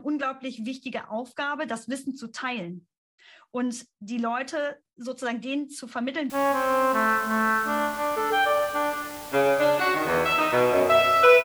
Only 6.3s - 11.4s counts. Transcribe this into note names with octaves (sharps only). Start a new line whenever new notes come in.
C#4
C4
A3
A3
D4
D4
A4
G5
D5
D4
C#3
D4
F#4
D#3
E2
E5
D#4
B2
F#2
E5
B4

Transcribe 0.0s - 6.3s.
unglaublich wichtige Aufgabe, das Wissen zu teilen und die Leute sozusagen denen zu vermitteln,